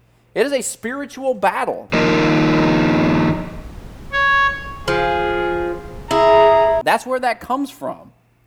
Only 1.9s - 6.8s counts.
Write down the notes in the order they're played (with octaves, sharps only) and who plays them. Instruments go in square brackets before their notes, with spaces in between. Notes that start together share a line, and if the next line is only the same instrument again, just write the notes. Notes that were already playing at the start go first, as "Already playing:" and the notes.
[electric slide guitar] D#3 F3 A#3 D#4
[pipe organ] C#5
[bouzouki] F3 [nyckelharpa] G#4
[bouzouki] E4 [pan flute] G#4 [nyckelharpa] A#5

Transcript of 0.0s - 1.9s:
It is a spiritual battle.